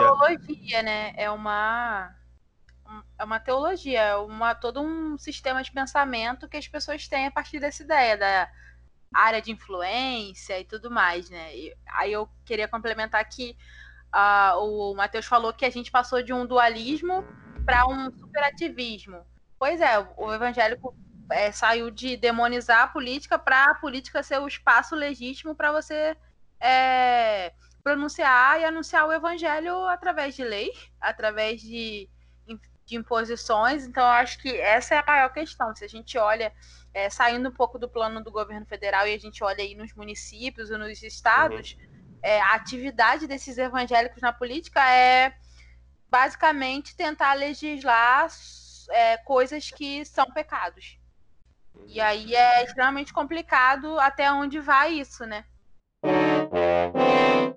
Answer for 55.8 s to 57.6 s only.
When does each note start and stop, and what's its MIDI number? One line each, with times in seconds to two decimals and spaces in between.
56.04 56.38 50
56.04 56.38 54
56.04 56.38 63
56.52 56.84 41
56.95 57.43 50
56.95 57.43 52
56.95 57.43 54
56.95 57.43 59
56.95 57.43 60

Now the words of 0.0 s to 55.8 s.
É uma teologia, né? É uma. É uma teologia, é uma, todo um sistema de pensamento que as pessoas têm a partir dessa ideia da área de influência e tudo mais, né? E, aí eu queria complementar que uh, o Matheus falou que a gente passou de um dualismo para um superativismo. Pois é, o evangélico é, saiu de demonizar a política para a política ser o espaço legítimo para você é, pronunciar e anunciar o evangelho através de lei, através de, de imposições. Então, eu acho que essa é a maior questão. Se a gente olha, é, saindo um pouco do plano do governo federal e a gente olha aí nos municípios e nos estados, uhum. é, a atividade desses evangélicos na política é basicamente tentar legislar é, coisas que são pecados. E aí é extremamente complicado até onde vai isso, né?